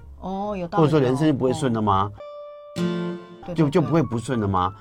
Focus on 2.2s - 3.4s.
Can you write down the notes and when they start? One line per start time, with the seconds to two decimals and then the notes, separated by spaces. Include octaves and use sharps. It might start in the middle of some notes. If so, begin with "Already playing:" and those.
Already playing: D5
2.76 A2 F3 A3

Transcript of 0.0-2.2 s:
哦，有道理。或者说人生就不会顺了吗？